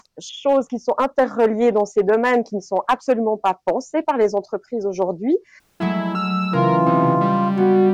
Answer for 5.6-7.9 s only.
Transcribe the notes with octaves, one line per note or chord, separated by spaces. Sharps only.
F#3 G#3 A3 E4
E6 F6
C#3 E3 F4 A#4
C3 D#4
G3
B3 F#4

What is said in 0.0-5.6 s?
choses qui sont interreliées dans ces domaines qui ne sont absolument pas pensées par les entreprises aujourd'hui.